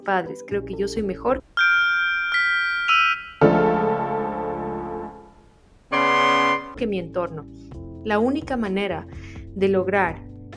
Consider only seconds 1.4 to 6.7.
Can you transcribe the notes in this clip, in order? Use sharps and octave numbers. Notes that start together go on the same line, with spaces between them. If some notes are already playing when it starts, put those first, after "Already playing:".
F6 G6 D7
F6 B6
E6 D#7 F7
C#2 F3 A3 D4 A4 F6
C#3 B3 C#4 D5 C6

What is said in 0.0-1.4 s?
padres, creo que yo soy mejor